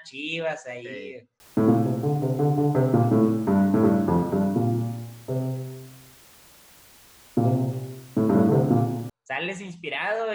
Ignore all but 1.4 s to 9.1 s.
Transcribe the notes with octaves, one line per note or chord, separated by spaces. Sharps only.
A2
A#2
C3
D3
C3
D3
D3
C3
A#2
A2
G2
A2
G2
F2
G2
A#2
C3
A#2
C3
A2
G2
A2
D3
C3
A#2